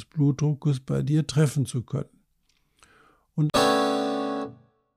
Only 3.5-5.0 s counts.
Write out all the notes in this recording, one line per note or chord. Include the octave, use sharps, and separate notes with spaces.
D3 A3 B3 C#4 G4 C#5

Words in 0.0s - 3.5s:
Blutdruckes bei dir treffen zu können. Und